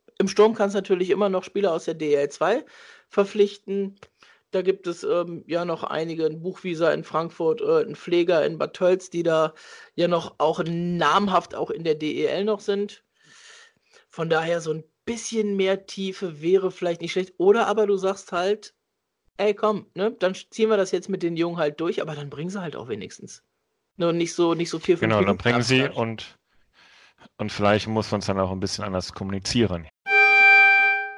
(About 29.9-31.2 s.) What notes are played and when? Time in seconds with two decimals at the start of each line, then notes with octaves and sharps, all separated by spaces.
30.09 G#4 G5